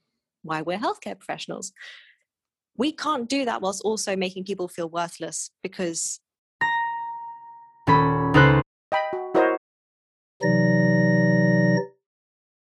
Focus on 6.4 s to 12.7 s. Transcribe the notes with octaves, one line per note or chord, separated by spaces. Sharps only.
A#5 A#6
D#1 C#4 A4 B5
C#2 D#4 A4 B4 C5 F#6
D#5 G5 B5
F#4
E4 F#4 A#4 C5 C#5 D#5
C3 E3 F#3 D#4 D5 A#6